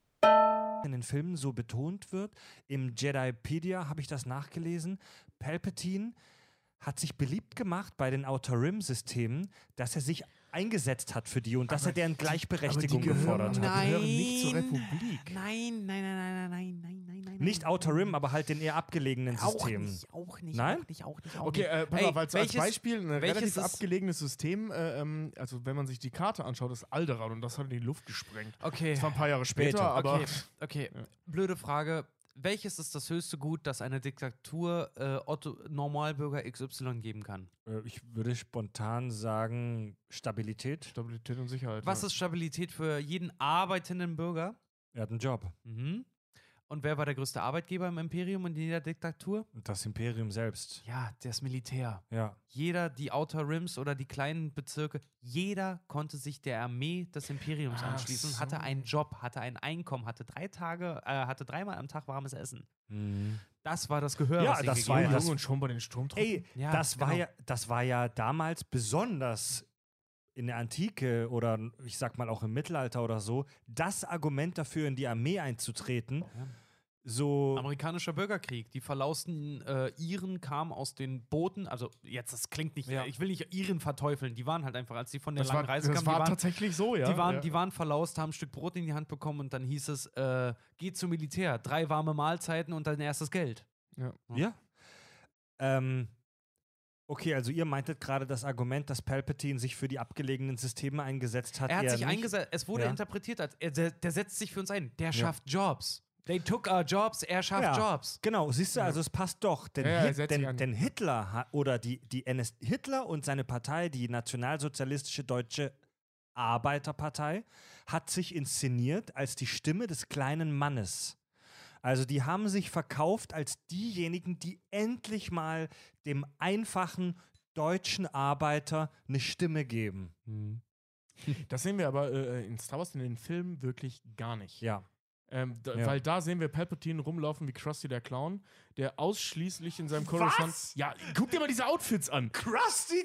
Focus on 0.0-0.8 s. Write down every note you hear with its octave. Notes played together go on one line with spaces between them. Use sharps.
A3 D#5